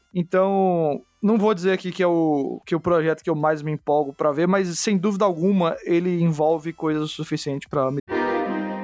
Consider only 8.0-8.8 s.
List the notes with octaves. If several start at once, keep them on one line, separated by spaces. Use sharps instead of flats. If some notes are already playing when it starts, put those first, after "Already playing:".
B3 D#4 F4 G4 A#4 B4
G3 C4 D#4